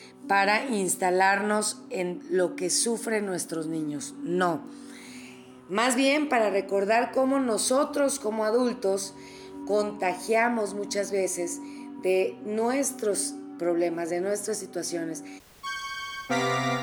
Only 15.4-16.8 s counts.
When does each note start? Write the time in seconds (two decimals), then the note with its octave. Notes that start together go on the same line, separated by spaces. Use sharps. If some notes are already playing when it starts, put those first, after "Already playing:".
15.63 C#6 G6
16.29 C3 B3 F5 D6 A#6 B6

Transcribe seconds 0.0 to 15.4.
para instalarnos en lo que sufren nuestros niños, no. Más bien para recordar cómo nosotros como adultos contagiamos muchas veces de nuestros problemas, de nuestras situaciones,